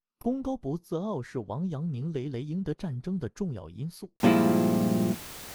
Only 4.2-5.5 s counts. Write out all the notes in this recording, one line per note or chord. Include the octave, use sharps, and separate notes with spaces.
G2 A#2 F3 G#3 E4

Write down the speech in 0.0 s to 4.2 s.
功高不自傲是王阳明累累赢得战争的重要因素。